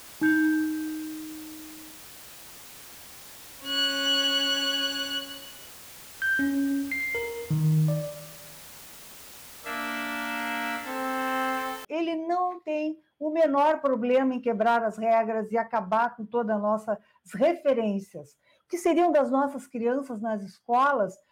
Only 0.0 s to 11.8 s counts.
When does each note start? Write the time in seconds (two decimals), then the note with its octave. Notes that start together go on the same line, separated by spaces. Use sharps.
0.21 D#4 G6
3.63 C#4 F#6
6.22 G6
6.39 C#4
6.92 C7
7.15 A#4
7.51 D#3
7.88 D5
9.65 A#3 D4 E5
10.86 C4 A4